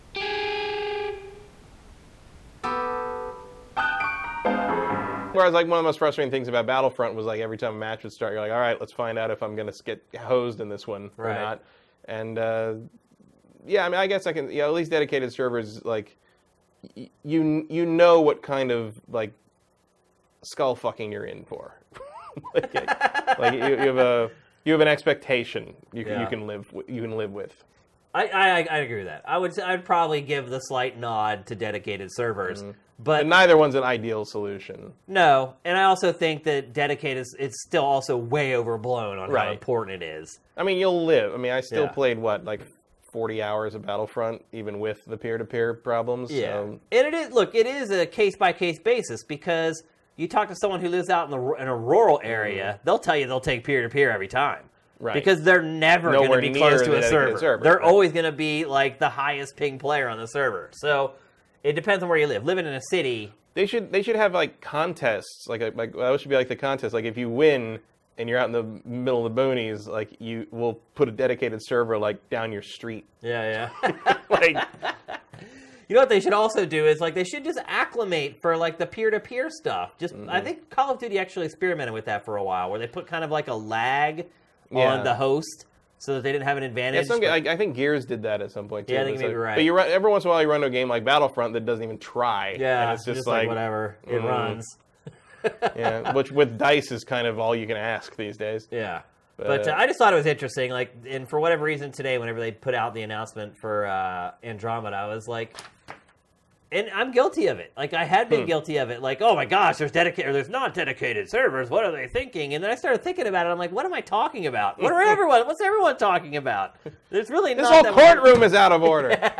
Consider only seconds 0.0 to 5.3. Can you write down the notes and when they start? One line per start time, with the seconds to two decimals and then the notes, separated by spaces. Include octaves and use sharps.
0.16 G4 G#4
2.64 B3 G4 A4
3.77 G5 A5 D#6 F#6 G6
4.00 C#6 D7
4.24 A#5
4.45 G#3 B3 D4 F5 A5 G6
4.68 F2 G#4 A4 C#6
4.90 A1 G2